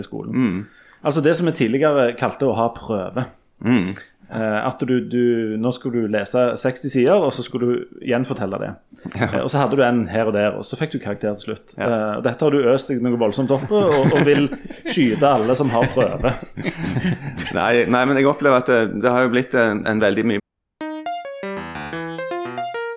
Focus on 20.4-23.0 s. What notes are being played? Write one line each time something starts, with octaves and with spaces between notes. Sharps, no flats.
D#4
F5
C#5
G3
E2
D2
E3
C5
F4
B2
F5
A#4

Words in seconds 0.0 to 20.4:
skolen. Altså det som vi tidligere kalte å ha prøve. Eh, at du, du, Nå skulle du lese 60 sider, og så skulle du gjenfortelle det. Ja. og så hadde du en her og der, og så fikk du karakter til slutt. Ja. og dette har du øst deg noe voldsomt opp og, og vil skyte alle som har prøve. Nei, nei, men jeg opplever at det, det har jo blitt en, en veldig mye